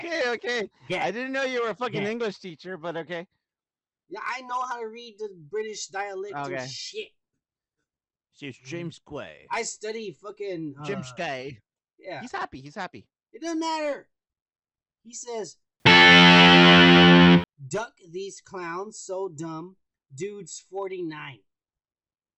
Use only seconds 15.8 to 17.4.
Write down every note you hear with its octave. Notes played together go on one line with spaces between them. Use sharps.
F2 A4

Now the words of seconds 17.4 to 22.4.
"Duck these clowns, so dumb." Dude's forty nine.